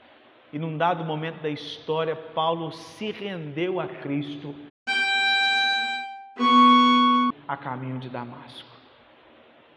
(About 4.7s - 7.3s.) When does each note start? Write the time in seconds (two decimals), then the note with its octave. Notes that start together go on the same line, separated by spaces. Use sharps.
4.87 G5
6.36 B3 C#6